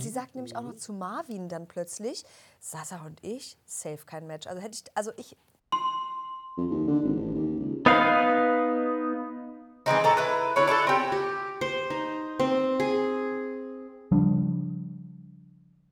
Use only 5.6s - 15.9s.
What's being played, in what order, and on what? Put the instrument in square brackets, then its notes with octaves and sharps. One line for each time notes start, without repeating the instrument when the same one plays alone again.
[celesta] C6
[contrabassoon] F2
D#2
D3
G#1
A1
D#2
C#2
[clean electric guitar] B3 D#4 B4 F5
[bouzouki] E3 G#3 C4 D#4
A2 A4 A#5
E4 B4
D3 E4 B4 C#5
D4 E4 F4 A4
C4 G4
[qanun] G4
C5
D#4
C4
G#4
[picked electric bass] C#3 F3 G3 D4